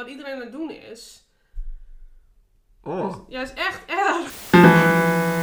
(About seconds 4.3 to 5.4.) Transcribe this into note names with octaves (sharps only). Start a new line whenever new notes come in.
F3
E3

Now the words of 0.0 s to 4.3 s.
Wat iedereen aan het doen is. Oh, Ja, is echt erg.